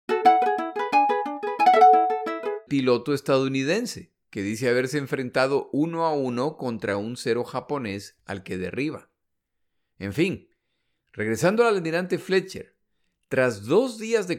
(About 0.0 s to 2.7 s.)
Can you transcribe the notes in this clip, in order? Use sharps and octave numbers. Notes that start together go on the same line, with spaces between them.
F#4 A4
E4 F#5
B4
G#4
E4
G#4 B4
D4 G#5
G#4 B4
D4
G#4 B4
E4 G#5
F#5
A4 E5
F#5
E4
A4
E4 E5
G#4 B4